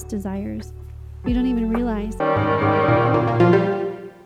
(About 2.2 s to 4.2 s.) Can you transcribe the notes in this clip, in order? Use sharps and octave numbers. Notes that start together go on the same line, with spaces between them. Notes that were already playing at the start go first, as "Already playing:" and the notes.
Already playing: D#3 G3 C#4
G#2 G#3
G#2 G#3
A#2 A#3
C4
A#2 A#3
A#2 A#3
F3 F4
G3 G4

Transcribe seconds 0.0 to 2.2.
desires. You don't even realize